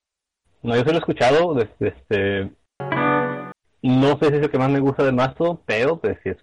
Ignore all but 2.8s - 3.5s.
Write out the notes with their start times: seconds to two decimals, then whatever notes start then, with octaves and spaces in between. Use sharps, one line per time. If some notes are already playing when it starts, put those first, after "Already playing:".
Already playing: C#3 F#3 C#4
2.92 E4
2.96 B3 D4